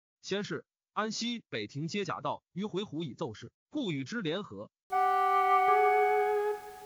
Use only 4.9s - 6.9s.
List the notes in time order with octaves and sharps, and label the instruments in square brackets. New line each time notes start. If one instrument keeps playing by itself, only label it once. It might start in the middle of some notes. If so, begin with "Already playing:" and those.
[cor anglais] G4 [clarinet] F#5
[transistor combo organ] G#4